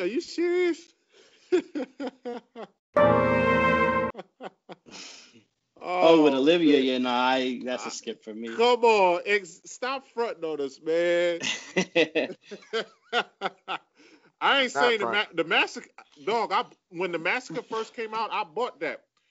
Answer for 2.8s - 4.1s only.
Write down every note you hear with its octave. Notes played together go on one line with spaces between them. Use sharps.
E2 A#2 A3 C4 C#4 A#4 C5 D5